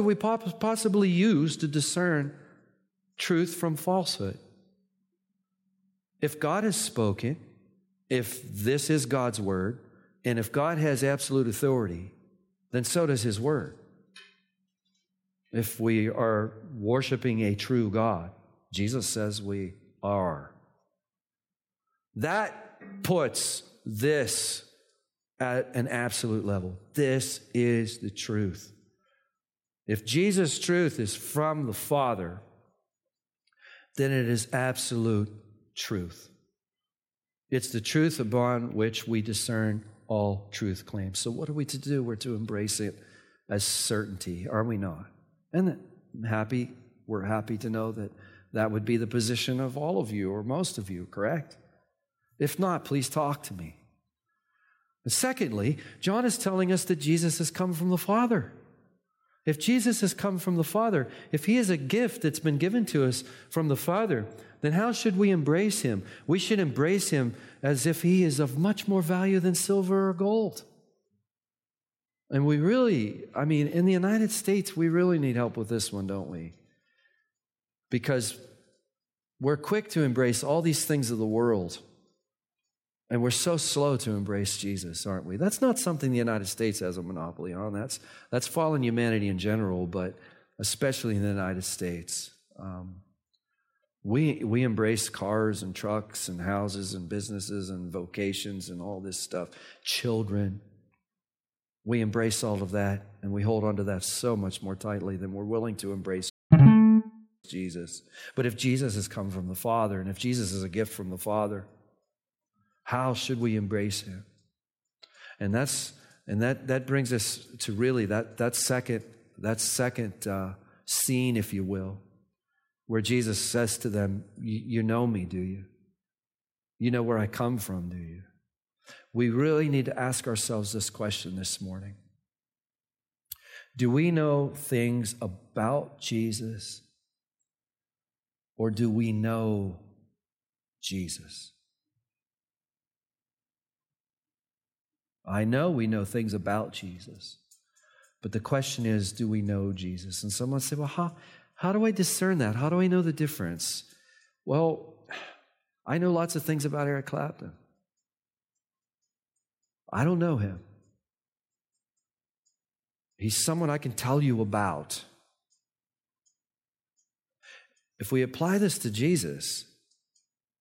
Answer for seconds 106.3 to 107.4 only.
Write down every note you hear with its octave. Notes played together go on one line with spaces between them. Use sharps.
D#3
C#3
A3